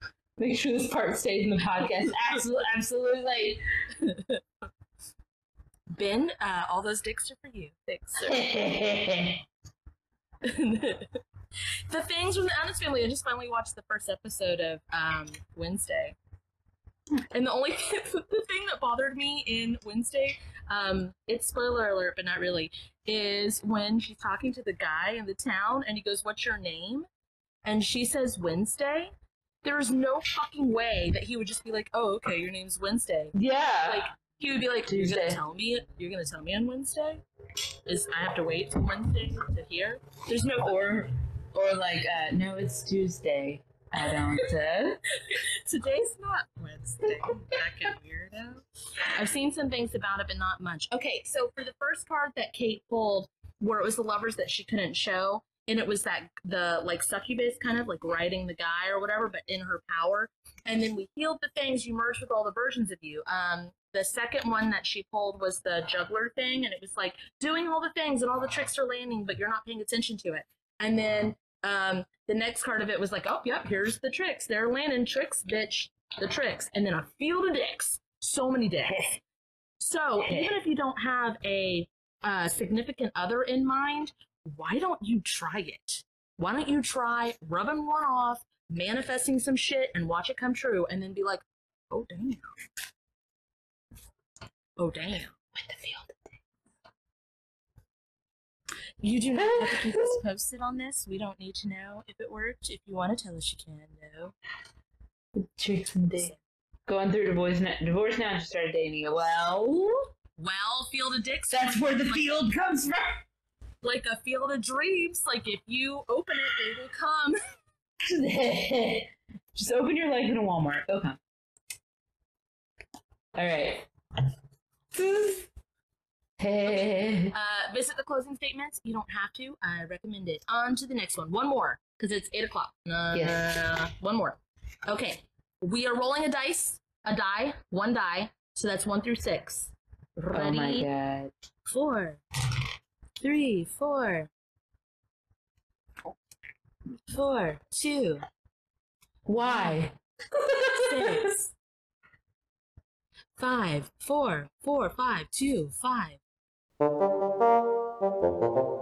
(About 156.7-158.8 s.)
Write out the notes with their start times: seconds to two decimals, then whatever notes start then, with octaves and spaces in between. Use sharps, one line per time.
156.80 D3
157.00 G3
157.21 G3
157.40 A#3
158.02 G3
158.22 F2
158.42 A#2
158.55 C3